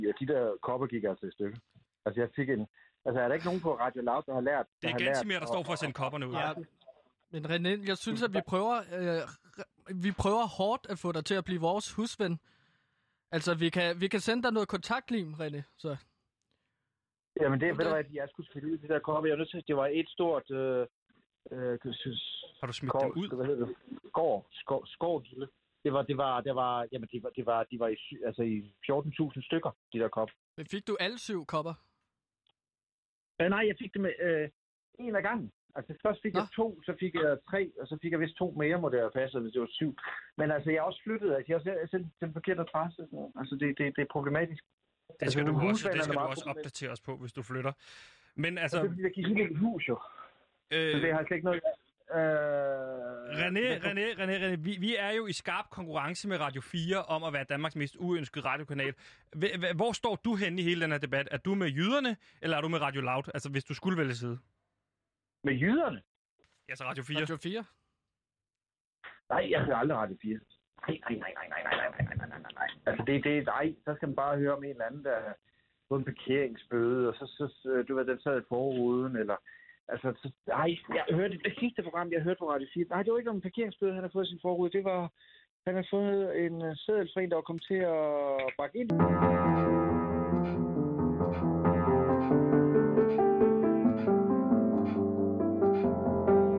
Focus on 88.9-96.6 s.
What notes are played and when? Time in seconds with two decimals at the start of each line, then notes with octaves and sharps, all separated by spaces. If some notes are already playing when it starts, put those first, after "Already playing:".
Already playing: E3 D4
88.99 F2
89.22 F2
89.44 E3
89.66 E3
89.88 E2
90.10 E2
90.32 F3
90.54 E2
90.76 D3
90.98 E2
91.20 F2
91.42 E3
91.65 F2
91.87 C3
92.09 C4
92.31 D3
92.52 D3
92.74 A3
92.97 A3
93.18 G4
93.41 A3
93.63 E4
93.85 A2
94.07 G3
94.29 C4
94.51 A2
94.73 G2
94.95 G2
95.17 G2
95.40 E4
95.61 G3
95.84 F1
96.06 F1
96.27 G3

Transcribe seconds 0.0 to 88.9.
de der kopper gik altså i stykker. Altså, jeg fik en... Altså, er der ikke nogen på Radio Loud, der har lært... Det er Gansimir, der står for at sende kopperne ud. Ja. Men René, jeg synes, at vi prøver, øh, vi prøver hårdt at få dig til at blive vores husven. Altså, vi kan, vi kan sende dig noget kontaktlim, René. Så. Jamen, det, Okay. ved du hvad, jeg skulle spille ud de der kopper. Jeg er nødt til, det var et stort... Øh, øh, synes, Har du smidt skov, dem ud? Hvad hedder det? Skov, skov, skovgilde. Det var, det var, det var, jamen, det var, det var, de var i, altså i 14.000 stykker, de der kopper. Men fik du alle syv kopper? Øh, nej, jeg fik det med øh, en af gangen. Altså først fik Nå. jeg to, så fik jeg tre, og så fik jeg vist to mere, må det have passet, hvis det var syv. Men altså, jeg har også flyttet, altså, jeg har selv- sendt den forkerte adresse. så- Altså, det, det, det er problematisk. Det skal, Altså, du også, det skal du også opdatere os på, hvis du flytter. Men Så altså, det er fordi, der gik helt i hus, jo. øh, Så det har slet ikke noget... Øh, René, René, René, René, vi, vi er jo i skarp konkurrence med Radio 4 om at være Danmarks mest uønskede radiokanal. Hvor står du henne i hele den her debat? Er du med jyderne, eller er du med Radio Loud? Altså, hvis du skulle vælge side. Med jyderne? Altså Radio 4. Radio 4? Nej, jeg hører aldrig Radio 4. Nej, nej, nej, nej, nej, nej, nej, nej, nej, nej, nej. Altså, det, det, nej, så skal man bare høre om en eller anden, der har fået en parkeringsbøde, og så, så, så du ved, den sad i forruden, eller... Altså, så, nej, jeg hørte det sidste program, jeg hørte på Radio 4. Nej, det var ikke om en parkeringsbøde, han har fået i sin forrude. Det var, han har fået en uh, seddel for en, der var kommet til at bakke ind